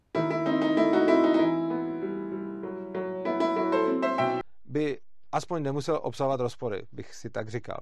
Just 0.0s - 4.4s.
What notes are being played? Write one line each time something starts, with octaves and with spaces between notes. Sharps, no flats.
D#3 E4
E4
C4 D#4
D#4
A3 E4
D#4 F#4
C4 E4
D#4
D#4
E3 E4
B3
G3
G3
F#3
F#3
B3 E4
E4
F#3 E4
A4 C5
C4
C5 E5
B2 E5 G5